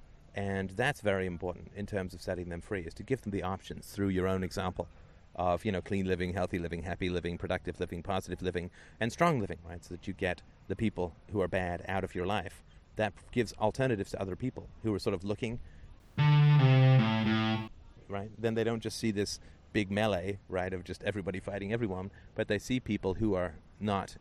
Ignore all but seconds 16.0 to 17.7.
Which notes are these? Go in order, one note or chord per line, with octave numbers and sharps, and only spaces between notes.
D3
C3
A2
A2